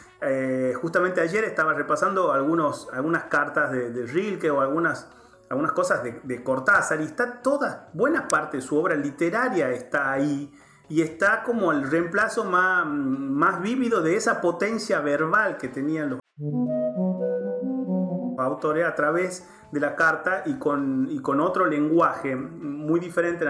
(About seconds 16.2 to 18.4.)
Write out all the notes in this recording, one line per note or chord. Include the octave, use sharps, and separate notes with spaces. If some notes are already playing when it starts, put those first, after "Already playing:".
D3
B3
D#5
F#3
B4
G3
C4
F#3
F3
B3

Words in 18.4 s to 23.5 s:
autores a través de la carta y con, y con otro lenguaje muy diferente en